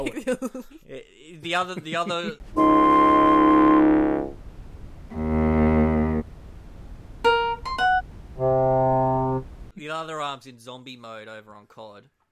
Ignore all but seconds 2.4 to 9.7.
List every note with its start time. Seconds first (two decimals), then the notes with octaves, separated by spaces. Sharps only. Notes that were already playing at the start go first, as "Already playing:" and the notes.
2.57 C#2 D#4 C6
5.15 D#2
7.24 A#4
7.65 C6
7.78 F#5
8.38 C3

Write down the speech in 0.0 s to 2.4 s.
pick the. The other, the other,